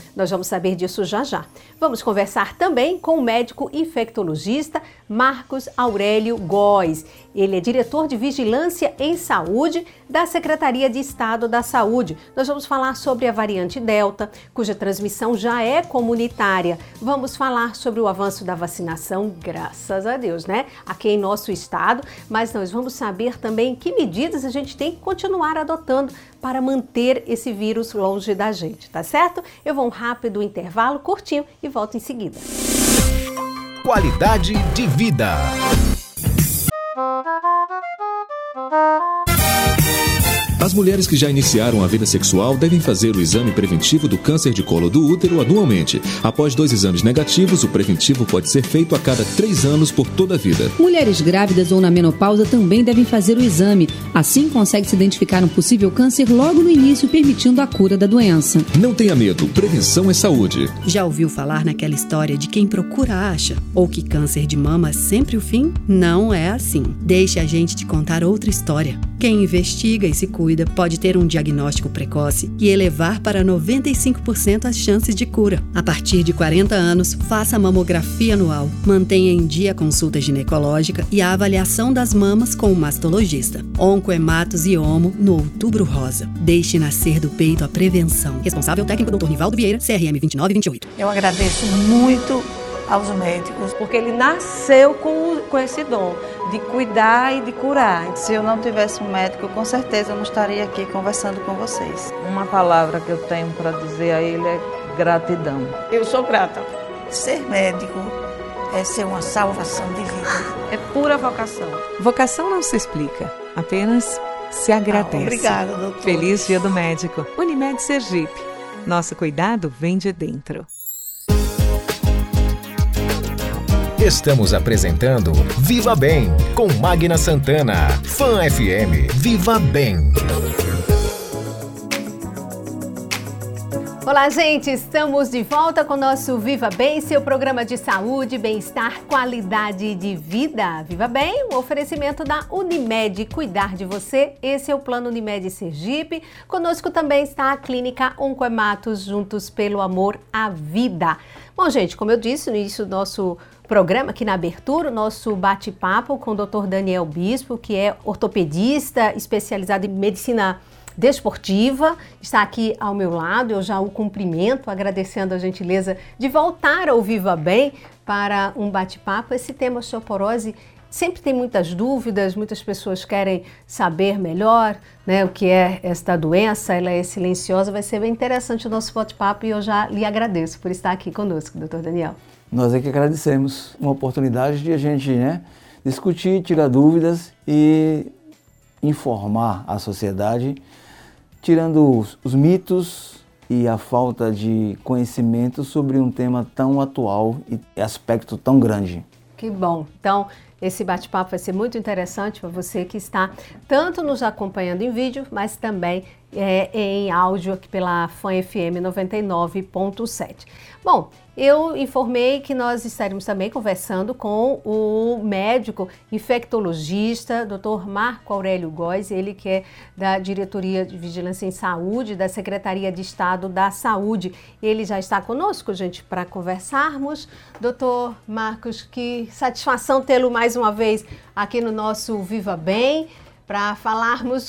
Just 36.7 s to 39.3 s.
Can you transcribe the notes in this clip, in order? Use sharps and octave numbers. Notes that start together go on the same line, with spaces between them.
D#5
C4
E4
F4
F#4
F5
G#4
D5
C4
D#4
F4